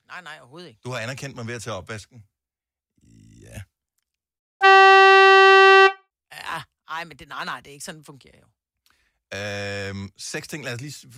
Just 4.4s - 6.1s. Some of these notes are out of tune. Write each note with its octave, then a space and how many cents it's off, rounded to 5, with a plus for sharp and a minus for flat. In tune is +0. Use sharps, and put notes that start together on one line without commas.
G4 -25